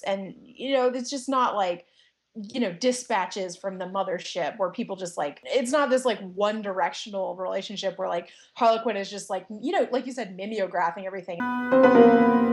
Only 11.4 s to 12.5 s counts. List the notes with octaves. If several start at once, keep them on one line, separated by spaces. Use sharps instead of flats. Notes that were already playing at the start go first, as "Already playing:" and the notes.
Already playing: B3 B4
C4 C5
B3 B4
A#3 A#4